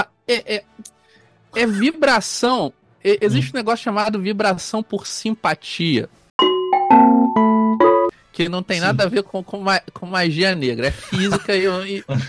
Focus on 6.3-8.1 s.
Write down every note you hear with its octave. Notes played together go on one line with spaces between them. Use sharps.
F#4 C6
G5
A#3 C4 A5
A3 B5
F4 A4 C#5 B5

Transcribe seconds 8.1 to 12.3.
que não tem Sim. nada a ver com, com, com, magia negra, é física e, eu, e,